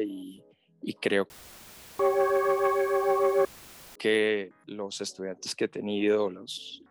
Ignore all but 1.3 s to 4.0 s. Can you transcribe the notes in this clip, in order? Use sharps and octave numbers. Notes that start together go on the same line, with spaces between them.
G4 C#5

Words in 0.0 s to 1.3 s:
y, y creo